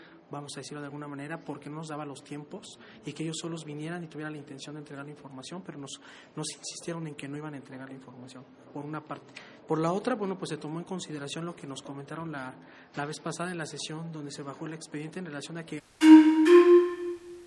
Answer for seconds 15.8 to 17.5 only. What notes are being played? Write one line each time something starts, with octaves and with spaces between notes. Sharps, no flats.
D#4
F4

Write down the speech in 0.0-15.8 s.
vamos a decirlo de alguna manera, porque no nos daba los tiempos y que ellos solos vinieran y tuvieran la intención de entregar la información, pero nos, nos insistieron en que no iban a entregar la información, por una parte. Por la otra, bueno, pues se tomó en consideración lo que nos comentaron la, la vez pasada en la sesión donde se bajó el expediente en relación a que